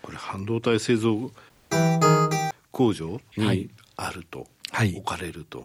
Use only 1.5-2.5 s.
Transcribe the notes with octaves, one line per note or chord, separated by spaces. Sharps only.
E3 G4
D#3 G#4
G4